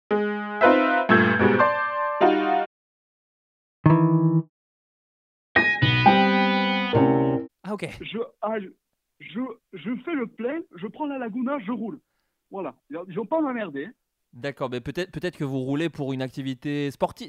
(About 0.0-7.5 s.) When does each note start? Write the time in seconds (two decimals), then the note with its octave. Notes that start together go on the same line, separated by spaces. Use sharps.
0.11 G#3
0.61 C4 D#4 F4 B4 C5 E5
1.09 G2 A#2 A3 E6 G6 G#6
1.39 G#2 B2 G3 G#3
1.59 D5 A5 C6 D6 G6
2.21 G3 D#4 F4 F#4
3.86 D#3 E3
5.56 G#5 A#6
5.82 B1 B3
6.06 G3 C4 G5
6.93 D2 C3 C#4 E4 A#4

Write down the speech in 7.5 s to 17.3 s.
Ah ok. Je, ah, je, je, je fais le plein, je prends la Laguna, je roule. Voilà. Ils vont pas m'emmerder. hein. D'accord, mais peut-être peut-être que vous roulez pour une activité sportive.